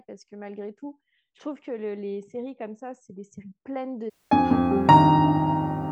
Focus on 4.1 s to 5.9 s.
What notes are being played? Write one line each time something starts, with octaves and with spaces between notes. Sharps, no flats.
F2 G#5
F2
G3
D#3 A#5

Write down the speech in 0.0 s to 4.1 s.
parce que malgré tout, je trouve que le- les séries comme ça, c'est des séries pleines de